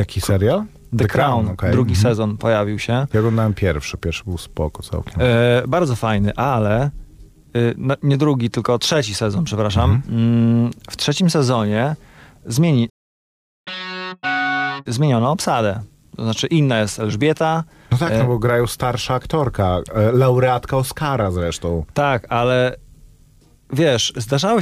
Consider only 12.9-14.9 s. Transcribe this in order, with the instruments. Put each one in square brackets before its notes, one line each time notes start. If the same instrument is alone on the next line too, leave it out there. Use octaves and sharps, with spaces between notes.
[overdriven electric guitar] F#3
[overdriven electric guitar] C#3 [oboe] F#5